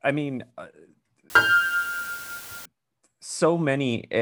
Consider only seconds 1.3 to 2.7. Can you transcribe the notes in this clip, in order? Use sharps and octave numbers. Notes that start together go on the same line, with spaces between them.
F6 G6